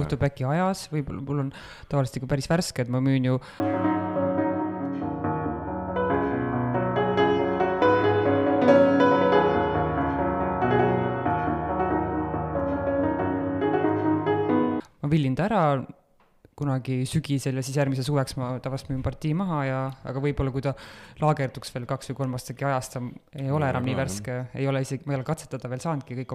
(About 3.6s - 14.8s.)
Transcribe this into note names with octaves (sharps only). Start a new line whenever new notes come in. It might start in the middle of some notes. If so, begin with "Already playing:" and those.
Already playing: G#2 C#4
F#3
D#4
G#2
F#3 C#4
F#3 D#4
F#3
C#3
D#2
D#2
D#2
F#3
F#3
B4
C#2 G#4
B2
B2
F#3 F#4
F#3 G#4
C#2 G#4
F#3
F#3 F#4
G#2 B4
G#2 G#4
G#2 C#4
G#2 C#4
B3
F#3 C#4
C#3
B4
F#3
B4
D#2 G#4
D#2
D#2
C#2
F#3
F#3
B2 F#4
G#4
F#3 F#4
F#3
D#2
D#2
F#3
F#4
D#2 D#4
D#3
D#2
F#2 C#4
F#2 C#4
C#4
F#2
D#4
F#2 F#4
F#2
D#3 G#4
F#4
G#2 D#4
D#3 D#4
G#2 G#4
D#3 B3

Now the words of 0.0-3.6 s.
juhtub äkki ajas, võib-olla mul on tavaliselt ikka päris värske, et ma müün ju,